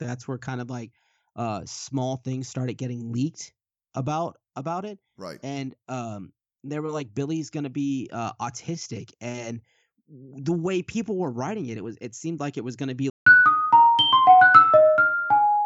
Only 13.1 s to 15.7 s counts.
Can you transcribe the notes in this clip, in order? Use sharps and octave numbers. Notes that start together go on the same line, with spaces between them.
F#6
D#6
A#5
G7
C6
F#5
F#6
E6
D#5
F6
G#5